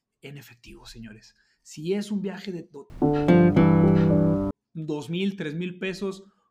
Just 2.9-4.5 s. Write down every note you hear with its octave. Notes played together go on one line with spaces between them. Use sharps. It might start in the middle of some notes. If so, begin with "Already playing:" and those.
D3
G2 F3
G2 E3
G3
D4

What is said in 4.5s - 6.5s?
dos mil, tres mil pesos,